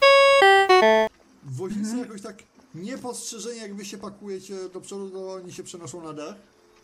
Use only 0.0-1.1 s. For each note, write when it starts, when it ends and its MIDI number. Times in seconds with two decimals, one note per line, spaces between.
0.02 0.41 73
0.41 0.63 67
0.69 0.81 66
0.82 1.04 57